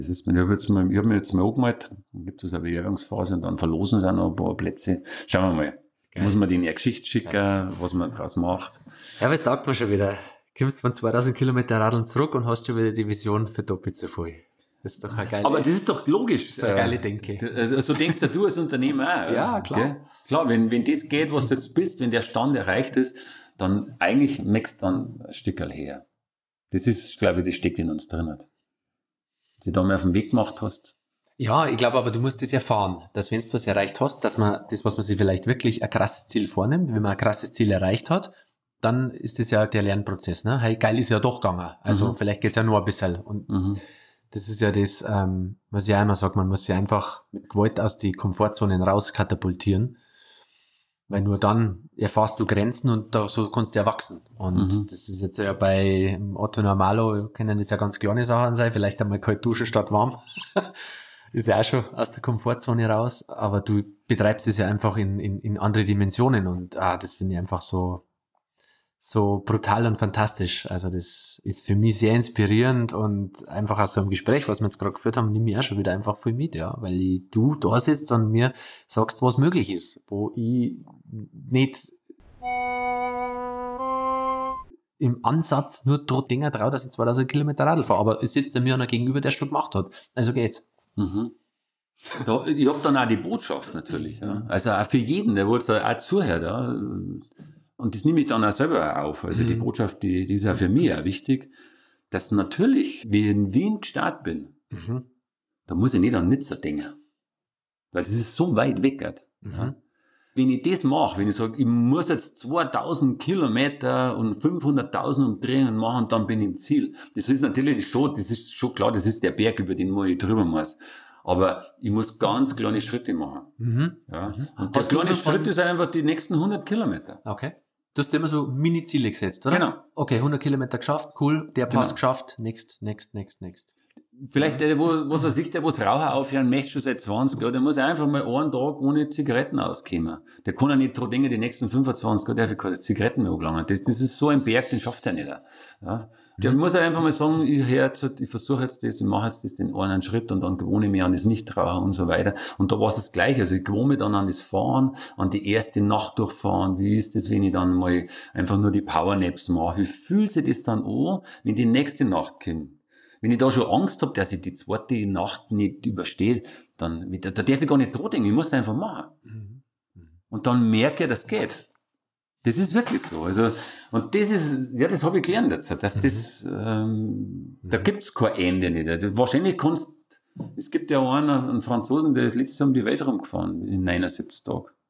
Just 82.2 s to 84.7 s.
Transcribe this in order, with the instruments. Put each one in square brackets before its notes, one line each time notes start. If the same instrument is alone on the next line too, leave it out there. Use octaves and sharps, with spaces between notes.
[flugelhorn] B3 [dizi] F#5
[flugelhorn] C4 [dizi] C6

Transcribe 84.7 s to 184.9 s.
im Ansatz nur dort Dinger traue, dass ich 2000 Kilometer Radl fahre, aber es sitzt mir einer gegenüber, der schon gemacht hat. Also geht's. Mhm. Ich hab dann auch die Botschaft natürlich. Ja. Also auch für jeden, der wohl da auch zuhört. Ja. Und das nehme ich dann auch selber auf. Also die Mhm. Botschaft, die, die ist auch für mich auch wichtig, dass natürlich, wie ich in Wien gestartet bin, Mhm. da muss ich nicht an Nizza denken. Weil das ist so weit weg. Halt. Mhm. Wenn ich das mache, wenn ich sage, ich muss jetzt 2000 Kilometer und 500.000 Umdrehungen machen, dann bin ich im Ziel. Das ist natürlich schon, das ist schon klar, das ist der Berg, über den ich drüber muss. Aber ich muss ganz kleine Schritte machen. Mhm. Ja. Und der kleine Schritt ist einfach die nächsten 100 Kilometer. Okay. Du hast immer so Mini-Ziele gesetzt, oder? Genau. Okay, 100 Kilometer geschafft, cool, der Pass Genau. geschafft, next, next, next, next. Vielleicht der, wo, was er sich, der wo das Rauchen aufhören möchte, schon seit 20 Jahren, der muss einfach mal einen Tag ohne Zigaretten auskommen. Der kann ja nicht dran denken, die nächsten 25 Jahre darf ich keine Zigaretten mehr angelangen. Das, das ist so ein Berg, den schafft er nicht. Ja. Der muss halt einfach mal sagen, ich, jetzt, ich versuche jetzt das, ich mache jetzt das den einen Schritt und dann gewohne ich mich an das Nichtrauchen und so weiter. Und da war es das Gleiche. Also ich gewohne mich dann an das Fahren, an die erste Nacht durchfahren. Wie ist das, wenn ich dann mal einfach nur die Powernaps mache? Wie fühlt sich das dann an, wenn die nächste Nacht kommt? Wenn ich da schon Angst habe, dass ich die zweite Nacht nicht überstehe, dann da, da darf ich gar nicht dran denken. Ich muss einfach machen. Und dann merke ich, das geht. Das ist wirklich so. Also, und das ist, ja, das habe ich gelernt jetzt, dass das, ähm, da gibt's kein Ende nicht. Also, wahrscheinlich kannst, es gibt ja einen, einen Franzosen, der ist letztes Jahr um die Welt rumgefahren, in 79 Tagen,